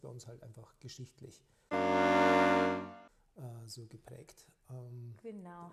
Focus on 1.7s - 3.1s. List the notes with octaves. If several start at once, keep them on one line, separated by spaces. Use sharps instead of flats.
F#2 A#3 D4